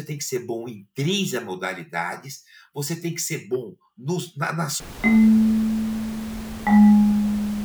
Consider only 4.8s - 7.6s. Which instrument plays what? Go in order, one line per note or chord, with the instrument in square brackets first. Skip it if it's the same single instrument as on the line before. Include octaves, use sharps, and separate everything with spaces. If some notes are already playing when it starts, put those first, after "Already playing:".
[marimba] A3
G#3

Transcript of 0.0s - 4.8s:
tem que ser bom em três modalidades, você tem que ser bom nos, na, nas